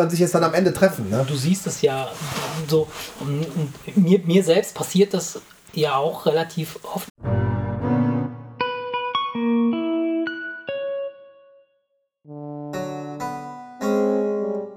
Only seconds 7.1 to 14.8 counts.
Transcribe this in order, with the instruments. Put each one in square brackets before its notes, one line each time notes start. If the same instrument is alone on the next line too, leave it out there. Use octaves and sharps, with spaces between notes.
[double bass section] G1 G2 A#2 G3
A#2 D3 B3 C#4
[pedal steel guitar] B4
B4
C#6
A#3
E4
F#6
C#5
[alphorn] D3
[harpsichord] F#3
B3
[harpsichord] G#3 C#4 [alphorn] C4
[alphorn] G3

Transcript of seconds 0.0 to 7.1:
man sich jetzt dann am Ende treffen. Ne? Du siehst es ja so, mir, mir selbst passiert das ja auch relativ oft.